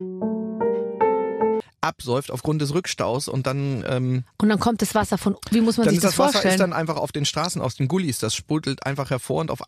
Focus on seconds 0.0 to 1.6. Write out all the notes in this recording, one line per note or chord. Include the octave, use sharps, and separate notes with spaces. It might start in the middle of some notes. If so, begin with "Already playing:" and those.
Already playing: F#3
A3
G3 A#4
C4 A4
A3 A4